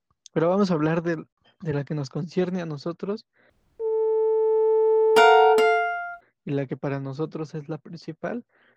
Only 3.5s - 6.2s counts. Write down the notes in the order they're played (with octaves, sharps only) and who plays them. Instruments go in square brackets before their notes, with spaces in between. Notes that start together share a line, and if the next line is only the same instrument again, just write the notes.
[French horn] A4
[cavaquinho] A#4 F5 F#5
F5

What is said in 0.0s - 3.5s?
pero vamos a hablar de, de la que nos concierne a nosotros